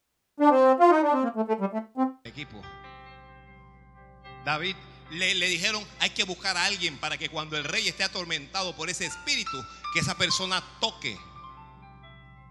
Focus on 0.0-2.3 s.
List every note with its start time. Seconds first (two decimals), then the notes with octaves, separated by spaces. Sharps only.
0.40 D4
0.50 C4
0.80 F4
0.90 D#4
1.02 D4
1.12 C4
1.23 A#3
1.36 A3
1.48 A3
1.61 G3
1.73 A3
1.98 C4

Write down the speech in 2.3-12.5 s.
equipo. David le, le, dijeron, hay que buscar a alguien para que cuando el rey esté atormentado por ese espíritu, que esa persona toque.